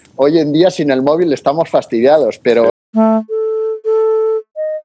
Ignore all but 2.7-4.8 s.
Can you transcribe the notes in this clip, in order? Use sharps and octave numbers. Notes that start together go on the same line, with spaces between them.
A3
A4
A4
D#5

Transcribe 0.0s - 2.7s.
hoy en día sin el móvil estamos fastidiados, pero Sí.